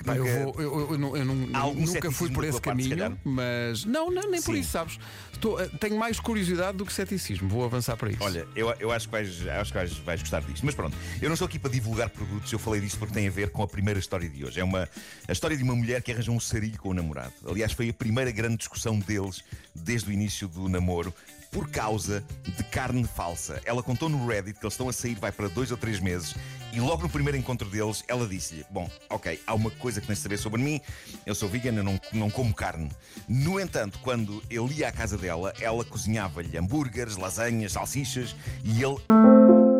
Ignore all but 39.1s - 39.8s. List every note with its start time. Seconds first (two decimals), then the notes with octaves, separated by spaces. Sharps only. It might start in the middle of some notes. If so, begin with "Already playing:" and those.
Already playing: A3
39.24 C4
39.49 F4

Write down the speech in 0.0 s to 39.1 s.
pá, eu, nunca- vou, eu, eu- eu eu nunca fui por esse parte, caminho, mas não, não, nem por Sim. isso, sabes? Estou, eh, tenho mais curiosidade do que ceticismo. Vou avançar para isso. Olha, eu, eu acho que, vais, acho que vais, vais gostar disto. Mas pronto, eu não estou aqui para divulgar produtos, eu falei disto porque tem a ver com a primeira história de hoje. É uma, a história de uma mulher que arranjou um sarilho com o namorado. Aliás, foi a primeira grande discussão deles desde o início do namoro. Por causa de carne falsa. Ela contou no Reddit que eles estão a sair, vai para dois ou três meses, e logo no primeiro encontro deles, ela disse-lhe: Bom, ok, há uma coisa que tens de saber sobre mim, eu sou vegan, eu não, não como carne. No entanto, quando ele ia à casa dela, ela cozinhava-lhe hambúrgueres, lasanhas, salsichas, e ele